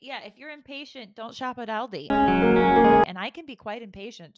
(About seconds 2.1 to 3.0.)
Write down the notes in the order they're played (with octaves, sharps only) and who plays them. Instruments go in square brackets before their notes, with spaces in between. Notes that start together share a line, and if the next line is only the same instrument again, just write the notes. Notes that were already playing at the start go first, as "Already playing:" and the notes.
Already playing: [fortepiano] G#3 [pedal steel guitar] C#4
[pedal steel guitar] F#3
[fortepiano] A#3
[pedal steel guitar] C#4
[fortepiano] A#3
[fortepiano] G#3 [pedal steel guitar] G#4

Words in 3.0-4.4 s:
And I can be quite impatient.